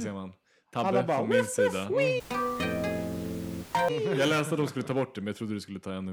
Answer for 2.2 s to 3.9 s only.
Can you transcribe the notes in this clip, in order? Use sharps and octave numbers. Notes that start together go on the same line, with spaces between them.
B3 G4
F2 A2 D#5 G5
G#4
F3 C5 G5 A#5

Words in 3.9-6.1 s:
Jag läste att de skulle ta bort det men jag trodde det skulle ta ännu